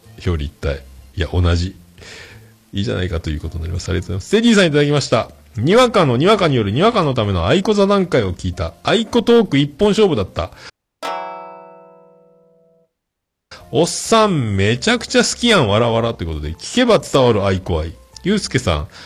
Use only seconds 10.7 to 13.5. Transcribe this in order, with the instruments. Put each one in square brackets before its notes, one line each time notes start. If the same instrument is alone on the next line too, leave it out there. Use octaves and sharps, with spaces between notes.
[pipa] E3 F#3 E4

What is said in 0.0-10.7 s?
表裏一体、いや、同じ。いいじゃないかということになります。ありがとうございます。セディさんいただきました。にわかのにわかによるにわかのための愛子座談会を聞いた。愛子トーク一本勝負だった。